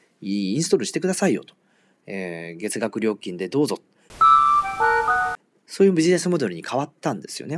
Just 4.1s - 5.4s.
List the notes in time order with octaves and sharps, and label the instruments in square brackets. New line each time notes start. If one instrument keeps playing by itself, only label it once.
[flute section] D6 [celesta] E6
[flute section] G5
[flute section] A#4 F#6 [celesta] A5
[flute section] F#5 [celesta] D#6 F#6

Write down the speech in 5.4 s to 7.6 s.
そういうビジネスモデルに変わったんですよね。